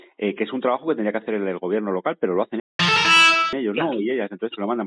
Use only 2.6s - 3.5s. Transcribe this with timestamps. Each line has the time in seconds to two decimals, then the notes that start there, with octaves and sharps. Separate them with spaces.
2.80 F3
2.88 A4
2.97 A#4
3.05 E4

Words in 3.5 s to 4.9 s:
ellos, ¿no? Y ellas, entonces se lo mandan.